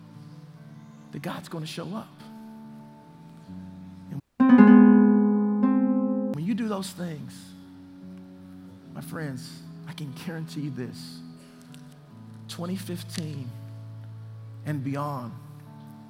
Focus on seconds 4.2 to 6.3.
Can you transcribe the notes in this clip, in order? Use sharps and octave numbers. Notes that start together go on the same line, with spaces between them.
C4
B3
G#3
B3
C4